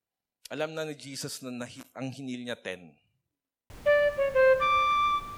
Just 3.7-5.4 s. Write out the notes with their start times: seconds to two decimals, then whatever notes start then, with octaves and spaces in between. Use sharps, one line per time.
3.86 D5
4.17 C#5
4.34 C5
4.60 D6